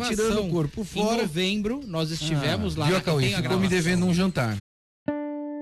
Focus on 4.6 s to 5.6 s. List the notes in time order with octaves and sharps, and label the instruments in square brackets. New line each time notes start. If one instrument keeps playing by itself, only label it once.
[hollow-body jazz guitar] D4